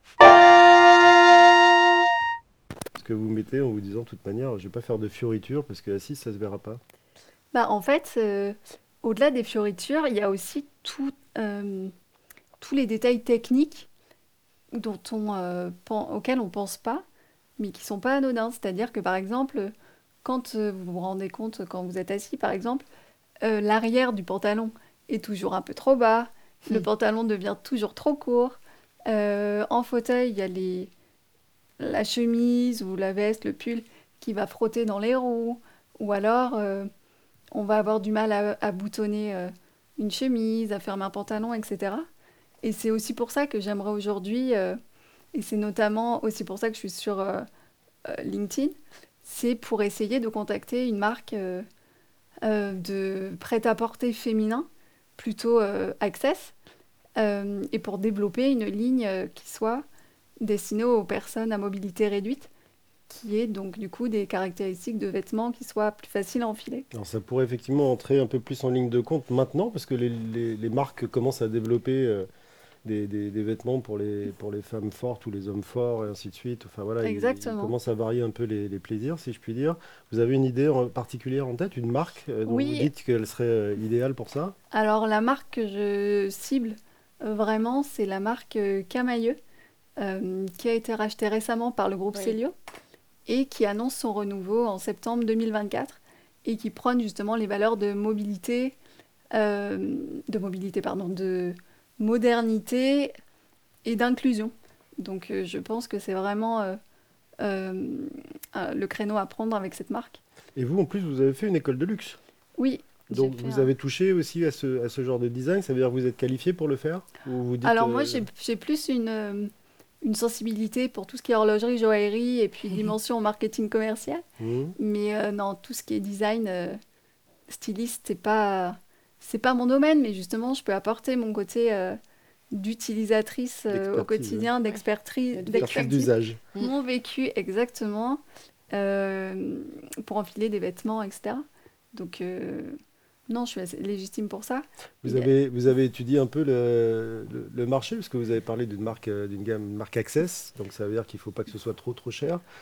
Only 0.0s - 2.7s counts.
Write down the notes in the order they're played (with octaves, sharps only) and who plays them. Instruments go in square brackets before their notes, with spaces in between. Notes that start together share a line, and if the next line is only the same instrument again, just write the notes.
[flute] F4 [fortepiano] D5 E5 G5 [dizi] F5 [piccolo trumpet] A#5